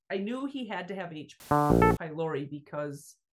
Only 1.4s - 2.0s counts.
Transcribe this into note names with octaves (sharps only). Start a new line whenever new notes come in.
D3
A#1
A4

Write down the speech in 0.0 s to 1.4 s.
I knew he had to have H.